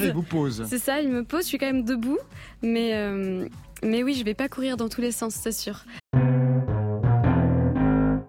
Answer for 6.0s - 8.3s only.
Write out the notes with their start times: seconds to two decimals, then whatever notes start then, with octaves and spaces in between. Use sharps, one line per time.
6.13 C3 B3
6.67 G#2
7.03 A#2
7.23 E2 B2 C4 D4
7.75 G#1 C4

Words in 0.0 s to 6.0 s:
déjà, il vous pose. C'est ça, il me pose. Je suis quand même debout, mais euh, mais oui, je vais pas courir dans tous les sens, c'est sûr.